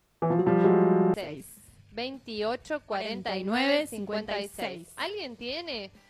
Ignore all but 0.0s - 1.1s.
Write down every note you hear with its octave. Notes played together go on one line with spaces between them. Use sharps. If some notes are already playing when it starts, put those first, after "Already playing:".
E3
F3
F#3
F3 G3
F#3 G#3